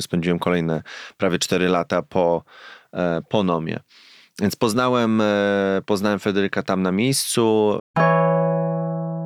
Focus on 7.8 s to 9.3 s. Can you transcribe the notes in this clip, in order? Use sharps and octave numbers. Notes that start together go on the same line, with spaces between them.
E3 C#5